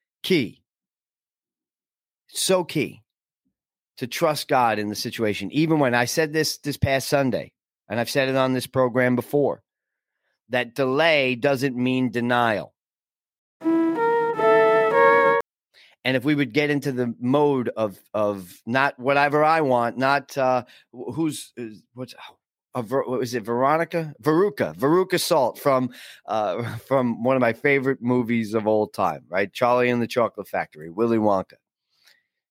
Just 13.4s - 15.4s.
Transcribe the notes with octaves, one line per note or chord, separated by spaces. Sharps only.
E4
A#4
A4 E5
A#4 C#5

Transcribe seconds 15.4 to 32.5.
And if we would get into the mode of of not whatever I want, not uh, who's what's uh, what was it Veronica Veruca Veruca Salt from uh, from one of my favorite movies of all time, right? Charlie and the Chocolate Factory, Willy Wonka.